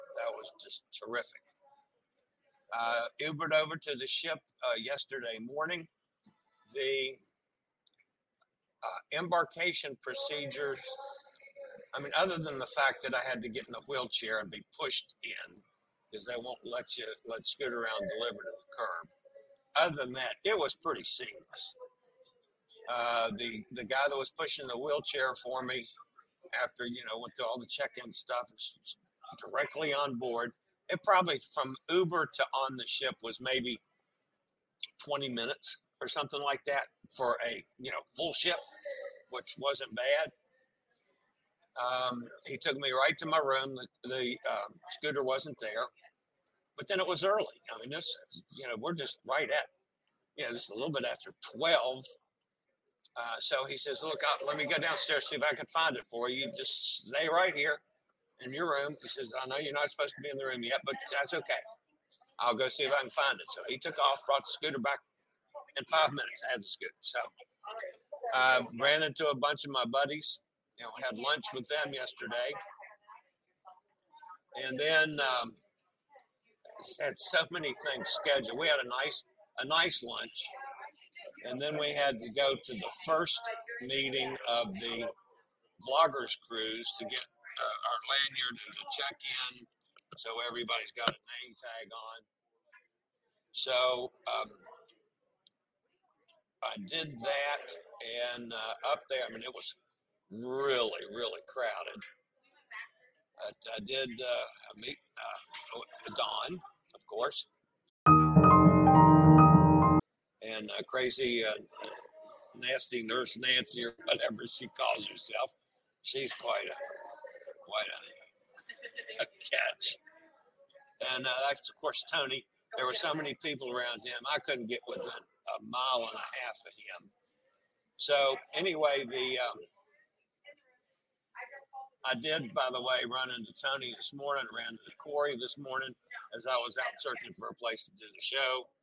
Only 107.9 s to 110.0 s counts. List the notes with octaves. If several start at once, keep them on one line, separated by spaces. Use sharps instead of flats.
D#2 D#6
F1
D#6
C6
F1
G5
D#3 A#5
D#2
D#6
F1
C6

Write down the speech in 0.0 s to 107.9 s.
That was just terrific. Uh, Ubered over to the ship uh, yesterday morning. The uh, embarkation procedures, I mean, other than the fact that I had to get in a wheelchair and be pushed in because they won't let you let Scootaround deliver to the curb. Other than that, it was pretty seamless. Uh, the the guy that was pushing the wheelchair for me after you know went through all the check-in stuff directly on board it probably from Uber to on the ship was maybe 20 minutes or something like that for a you know full ship, which wasn't bad. Um, he took me right to my room. The, the um, scooter wasn't there, but then it was early. I mean, this you know we're just right at you know just a little bit after 12. Uh, so he says, "Look, I'll, let me go downstairs see if I can find it for you. Just stay right here." in your room. He says, I know you're not supposed to be in the room yet, but that's okay. I'll go see if I can find it. So he took off, brought the scooter back in five minutes. I had the scooter. So I uh, ran into a bunch of my buddies. You know, had lunch with them yesterday. And then um, had so many things scheduled. We had a nice a nice lunch. And then we had to go to the first meeting of the vloggers cruise to get uh, our lanyard and to check in so everybody's got a name tag on. So um, I did that, and uh, up there, I mean, it was really, really crowded. But I did uh, meet uh, Dawn, of course,